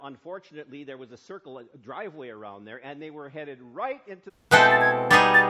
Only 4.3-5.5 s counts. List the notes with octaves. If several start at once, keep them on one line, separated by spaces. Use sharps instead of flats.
B2 G#3 C4 E4 A4 F#6
G6
A6
G#6
G3 B3 D#4 G#4 A6
A6